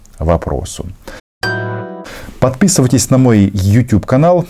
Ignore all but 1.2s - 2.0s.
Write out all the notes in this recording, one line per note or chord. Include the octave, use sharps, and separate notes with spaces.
A2 F#3 G3 D#4 E4 F#4 B4 G6